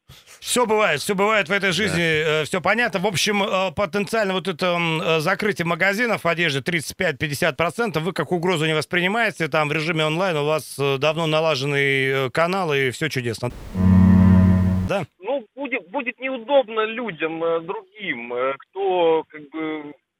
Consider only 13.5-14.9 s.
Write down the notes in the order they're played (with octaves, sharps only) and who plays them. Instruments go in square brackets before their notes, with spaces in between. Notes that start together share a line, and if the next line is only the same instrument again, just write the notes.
[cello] F#2 A2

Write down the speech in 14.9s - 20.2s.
да? Ну, будет, неудобно людям э, другим, э, кто как бы